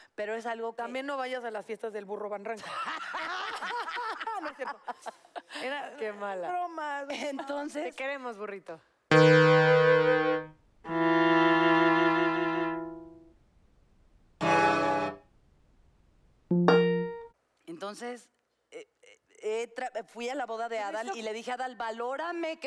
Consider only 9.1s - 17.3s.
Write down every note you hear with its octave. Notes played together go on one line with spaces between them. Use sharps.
D#3 B4
E3 F4
G2 C#3 E3
F3
A#4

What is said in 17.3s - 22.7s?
entonces eh, eh, eh, fui a la boda de Adal y le dije a Adal, valórame que